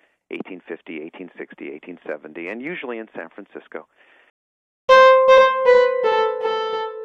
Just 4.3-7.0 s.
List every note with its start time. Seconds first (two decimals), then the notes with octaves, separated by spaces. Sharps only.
4.90 C5
5.28 C5
5.66 B4
6.04 A4
6.42 A4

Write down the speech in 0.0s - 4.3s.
1850, 1860, 1870, and usually in San Francisco.